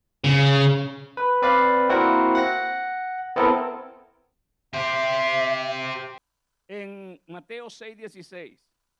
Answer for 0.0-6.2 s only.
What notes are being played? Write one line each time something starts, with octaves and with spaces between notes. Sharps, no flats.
C#3
B4
C4 B4 D5 F5
A#3 C4 E4 F#4 A#4 F#5
F#5 A#6
B3 C4 E4 A4 A#4
G4 C5 E5